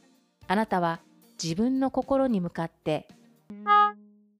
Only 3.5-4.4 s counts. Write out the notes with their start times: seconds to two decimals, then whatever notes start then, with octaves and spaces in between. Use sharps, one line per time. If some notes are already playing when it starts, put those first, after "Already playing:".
Already playing: G#3
3.68 G#4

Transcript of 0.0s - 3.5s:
あなたは自分の心に向かって